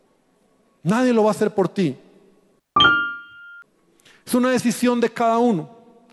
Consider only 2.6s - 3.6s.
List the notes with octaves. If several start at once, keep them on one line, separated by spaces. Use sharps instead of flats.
D6 F6 G7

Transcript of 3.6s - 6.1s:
Es una decisión de cada uno.